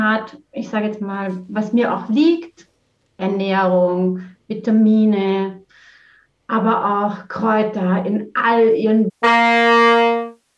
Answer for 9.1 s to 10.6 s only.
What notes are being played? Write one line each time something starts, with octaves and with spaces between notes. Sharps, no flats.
A#3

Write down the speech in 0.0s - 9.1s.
hat. Ich sage jetzt mal, was mir auch liegt, Ernährung, Vitamine, aber auch Kräuter in all ihren